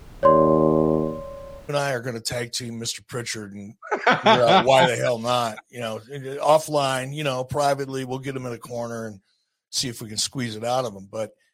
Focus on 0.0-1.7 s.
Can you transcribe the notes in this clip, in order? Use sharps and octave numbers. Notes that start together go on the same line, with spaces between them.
D#2 C#5 D5 C6